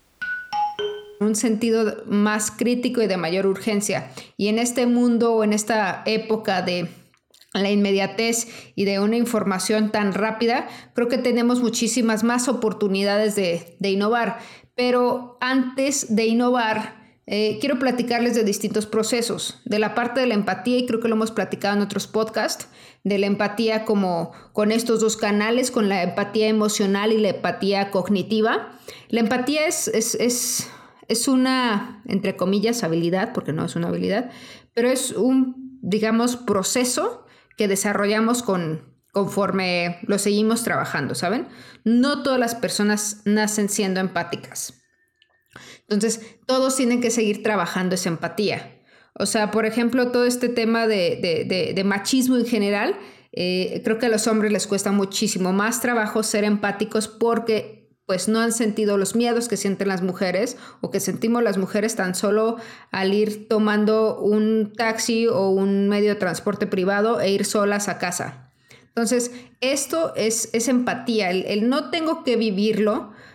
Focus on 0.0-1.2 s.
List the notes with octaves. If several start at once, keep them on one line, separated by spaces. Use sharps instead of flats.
F#6
G#5
G#4